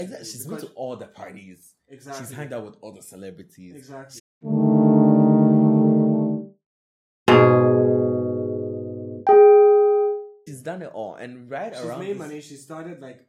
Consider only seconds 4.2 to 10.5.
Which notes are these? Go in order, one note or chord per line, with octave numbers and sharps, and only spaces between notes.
D3 D#3 G3 A3
G#2 B2 G#4
G#4 G5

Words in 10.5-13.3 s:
She's done it all, and right She's around she's made this- money. She started like